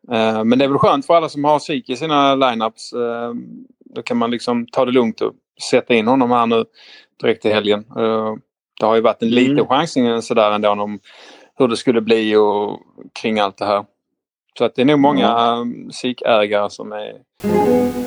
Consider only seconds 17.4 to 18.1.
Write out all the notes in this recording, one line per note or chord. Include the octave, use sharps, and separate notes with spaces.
G#3
F3
G#4
D4
B3